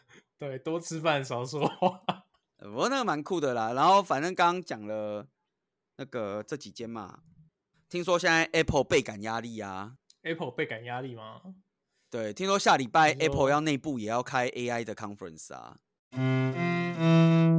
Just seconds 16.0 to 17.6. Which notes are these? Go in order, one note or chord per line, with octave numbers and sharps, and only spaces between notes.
C3
F3
E3